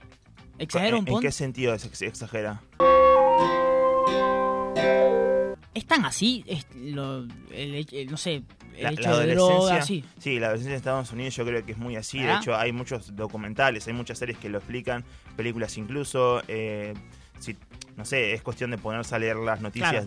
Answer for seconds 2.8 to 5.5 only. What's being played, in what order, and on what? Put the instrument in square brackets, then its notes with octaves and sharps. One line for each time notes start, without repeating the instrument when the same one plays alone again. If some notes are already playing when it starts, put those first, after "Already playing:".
Already playing: [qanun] F3 C4 E4 [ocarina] C#6
[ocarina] G#5
A#5
[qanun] F3 C4 E4 [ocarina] C6
[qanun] G3 C4 G4
[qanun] G3 C4 G4 [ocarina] E5
[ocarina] E5
C5
A#4
C5